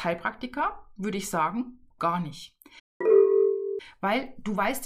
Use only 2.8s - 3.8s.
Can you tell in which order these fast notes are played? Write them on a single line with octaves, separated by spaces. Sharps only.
F4 A4 G4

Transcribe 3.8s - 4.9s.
Weil du weißt